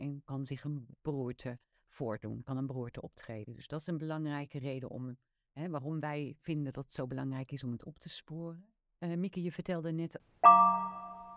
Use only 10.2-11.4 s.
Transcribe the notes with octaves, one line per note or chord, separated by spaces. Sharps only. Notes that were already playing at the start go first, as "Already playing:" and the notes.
F5 A#5 D6